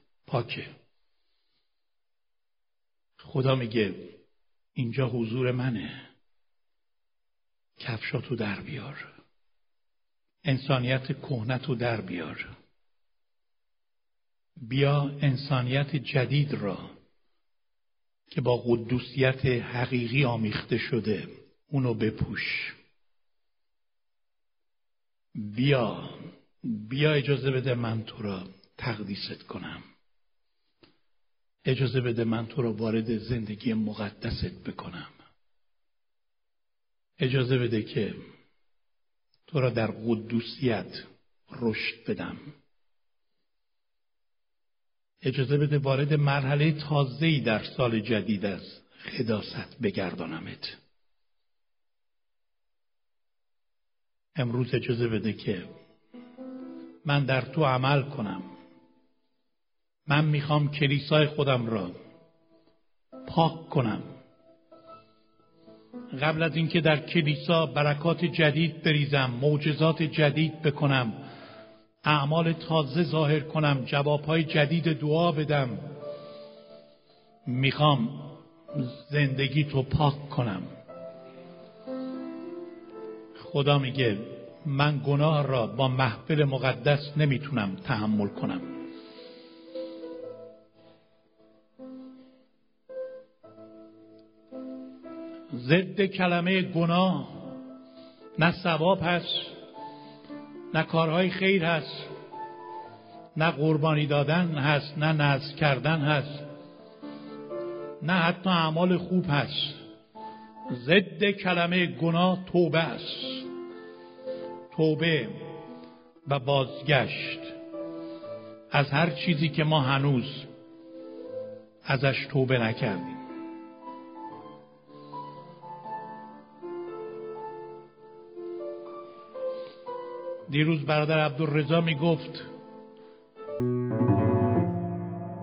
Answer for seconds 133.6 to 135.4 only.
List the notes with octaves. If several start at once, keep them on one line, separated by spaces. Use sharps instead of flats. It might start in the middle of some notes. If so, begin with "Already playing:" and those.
Already playing: B2
A2
B2
G2
A2
B2
B2
F3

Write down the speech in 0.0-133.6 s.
پاکه. خدا میگه اینجا حضور منه. کفشاتو در بیار. انسانیت کهنتو در بیار. بیا انسانیت جدید را که با قدوسیت حقیقی آمیخته شده اونو بپوش. بیا بیا اجازه بده من تو را تقدیست کنم. اجازه بده من تو را وارد زندگی مقدست بکنم. اجازه بده که تو را در قدوسیت رشد بدم. اجازه بده وارد مرحله تازه‌ای در سال جدید از خداست بگردانمت. امروز اجازه بده که من در تو عمل کنم. من می‌خوام کلیسای خودم را پاک کنم. قبل از اینکه در کلیسا برکات جدید بریزم معجزات جدید بکنم اعمال تازه ظاهر کنم جوابهای جدید دعا بدم. می‌خوام زندگی تو پاک کنم. خدا میگه من گناه را با محفل مقدس نمی‌تونم تحمل کنم. ضد کلمه گناه نه ثواب هست نه کارهای خیر هست نه قربانی دادن هست نه نزد کردن هست نه حتی اعمال خوب هست. ضد کلمه گناه توبه است. توبه و بازگشت از هر چیزی که ما هنوز ازش توبه نکردیم. دیروز برادر عبدالرضا می گفت